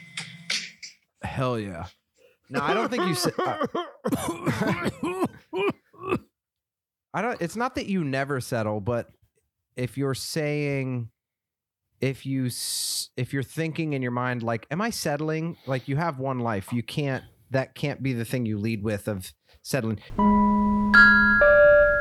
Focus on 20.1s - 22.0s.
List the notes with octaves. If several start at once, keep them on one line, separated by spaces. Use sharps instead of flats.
G#3 B5
F6 G#6
D5